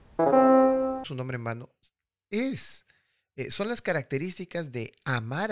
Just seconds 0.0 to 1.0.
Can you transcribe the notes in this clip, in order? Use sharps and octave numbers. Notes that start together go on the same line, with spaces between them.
E3
C#3
C4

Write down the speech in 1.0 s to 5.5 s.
su nombre en vano, es, eh, son las características de amar